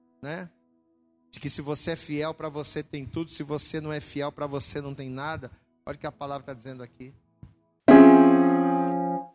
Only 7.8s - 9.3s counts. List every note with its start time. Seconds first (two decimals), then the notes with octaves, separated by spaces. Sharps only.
7.88 F3 C4 C#4 G#4 E5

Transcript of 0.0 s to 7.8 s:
né? De que se você é fiel para você tem tudo, se você não é fiel para você não tem nada. Olha o que a palavra está dizendo aqui.